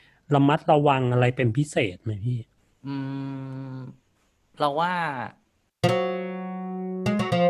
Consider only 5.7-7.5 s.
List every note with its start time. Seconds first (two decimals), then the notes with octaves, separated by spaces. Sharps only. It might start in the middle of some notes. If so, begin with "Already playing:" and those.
5.84 F3
5.89 F#3
7.06 G#3
7.19 F#3
7.32 F3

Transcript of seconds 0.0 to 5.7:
ระมัดระวังอะไรเป็นพิเศษไหมพี่อืมเราว่า